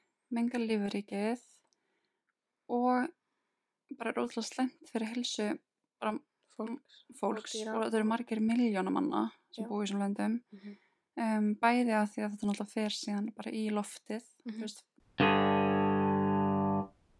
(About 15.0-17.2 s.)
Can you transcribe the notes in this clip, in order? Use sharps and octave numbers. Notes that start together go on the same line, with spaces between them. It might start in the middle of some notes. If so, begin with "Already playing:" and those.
G2 D3 C#4 G#4